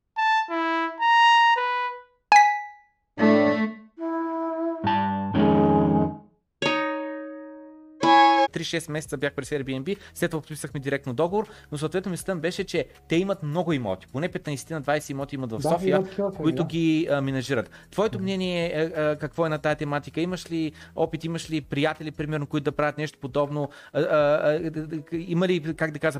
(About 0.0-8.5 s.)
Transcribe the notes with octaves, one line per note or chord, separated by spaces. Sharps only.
A5
E4
A#5
B4
G#5 B6
A2 A3 D4
E4
G2 A5
F2 D#3 G#3 C#4
D#4 C#5
E4 C#5 G#5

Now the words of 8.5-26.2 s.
3-6 месеца бях през Airbnb, след това подписахме директно договор, но съответно мислята беше, че те имат много имоти. Поне 15 на 20 имоти имат в да, София, София които да. ги а, менажират. Твоето мнение е а, какво е на тази тематика? Имаш ли опит, имаш ли приятели, примерно, които да правят нещо подобно? А, а, а, има ли, как да кажа,